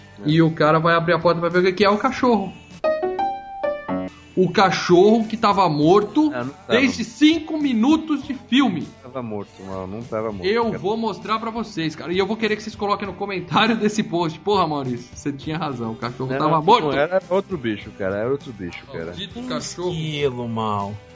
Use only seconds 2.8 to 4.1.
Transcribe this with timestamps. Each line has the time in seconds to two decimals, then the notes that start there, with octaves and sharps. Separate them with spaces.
2.84 D#5
3.03 F#4
3.19 G5
3.63 D5
3.88 F#2